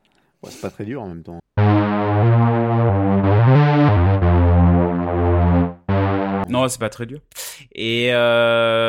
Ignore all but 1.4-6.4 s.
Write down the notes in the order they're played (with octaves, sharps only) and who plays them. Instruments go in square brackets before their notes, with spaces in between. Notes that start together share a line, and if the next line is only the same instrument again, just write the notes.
[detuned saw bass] G#2
A#2
G2
G2
G#2
A#2
C3
D3
G#2
F2
G2
F2
G2